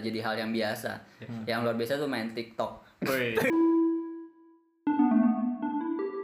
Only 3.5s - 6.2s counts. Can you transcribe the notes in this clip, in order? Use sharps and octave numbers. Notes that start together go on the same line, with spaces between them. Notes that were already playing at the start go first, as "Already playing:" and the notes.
Already playing: E4
D4
B3
A3
B3
D4
E4
G4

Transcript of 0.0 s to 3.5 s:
jadi hal yang biasa. Yang luar biasa tuh main TikTok. Woi.